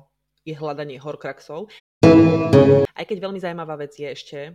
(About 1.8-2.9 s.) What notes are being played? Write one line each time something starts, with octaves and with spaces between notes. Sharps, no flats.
E3
C#3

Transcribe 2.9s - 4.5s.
Aj keď veľmi zaujímavá vec je ešte,